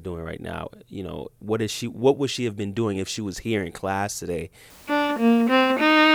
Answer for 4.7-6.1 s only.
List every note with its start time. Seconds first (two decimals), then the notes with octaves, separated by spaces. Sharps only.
4.89 D4
5.19 A#3
5.49 C4
5.79 D#4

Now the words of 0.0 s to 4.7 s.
doing right now. You know, what is she? What would she have been doing if she was here in class today?